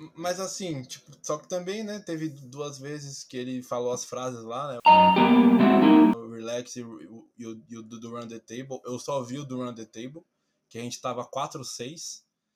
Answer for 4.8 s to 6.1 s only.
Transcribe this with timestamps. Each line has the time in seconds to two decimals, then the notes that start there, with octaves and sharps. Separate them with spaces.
4.86 F#2 D#5 A#5
5.16 G3 A#3 B3 G4
5.59 G3 G#3 C4 D#4 E4 F#4
5.82 G3 A#3 D#4 E4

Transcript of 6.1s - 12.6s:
O relax e o, e o, e o do, do Run the Table. Eu só vi o do Run the Table, que a gente tava 4-6.